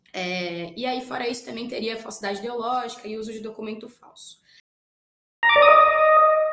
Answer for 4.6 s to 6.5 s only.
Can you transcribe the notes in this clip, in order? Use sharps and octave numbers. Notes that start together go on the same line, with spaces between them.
A#5
D6
D5
D#6
D#5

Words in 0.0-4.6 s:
É, e aí, fora isso, também teria falsidade ideológica e uso de documento falso.